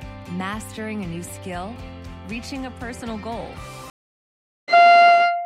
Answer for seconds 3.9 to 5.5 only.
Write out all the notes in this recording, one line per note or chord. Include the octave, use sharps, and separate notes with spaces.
F5